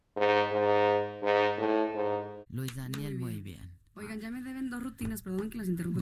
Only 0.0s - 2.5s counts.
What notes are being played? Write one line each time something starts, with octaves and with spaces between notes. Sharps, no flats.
G#2
G#2
G#2
A2
G#2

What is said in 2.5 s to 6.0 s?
Luis Daniel, muy bien. Oigan, ya me deben dos rutinas, perdón que las interrumpa.